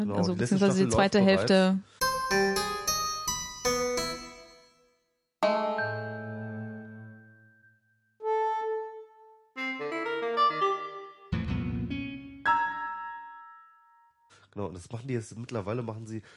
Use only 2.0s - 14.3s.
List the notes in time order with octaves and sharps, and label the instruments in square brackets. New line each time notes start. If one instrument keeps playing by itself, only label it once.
[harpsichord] C5
G3
G#4
D#5
B5
B3
E4
[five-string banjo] G#3 A3
[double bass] A2 [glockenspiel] G6
[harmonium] A4
[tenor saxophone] C4
D3
E4
A#4
A#3
D5
D#3
G4
[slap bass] F2 A2 E3 F3
C2 F2 A#2 B3
C#4
[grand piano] A#5 E6 G#6